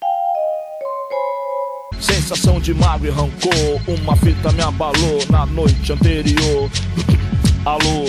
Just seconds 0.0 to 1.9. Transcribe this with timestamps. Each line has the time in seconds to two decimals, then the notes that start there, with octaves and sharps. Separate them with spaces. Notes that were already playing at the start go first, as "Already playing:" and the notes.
0.02 F5 G5 G#5
0.35 D#5
0.81 C#5 C6
1.10 C5 C#5 G#5 B5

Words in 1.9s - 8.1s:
Sensação de mágoa e rancor. Uma fita me abalou na noite anterior. Alô?